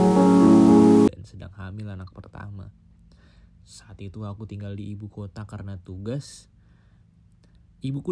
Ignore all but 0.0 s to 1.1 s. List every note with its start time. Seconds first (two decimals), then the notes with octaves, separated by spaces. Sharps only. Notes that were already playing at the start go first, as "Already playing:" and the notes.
Already playing: A2 F#3 G#4
0.16 C#4
0.41 A2
0.67 G#4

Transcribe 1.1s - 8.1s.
dan sedang hamil anak pertama. Saat itu aku tinggal di ibu kota karena tugas. Ibuku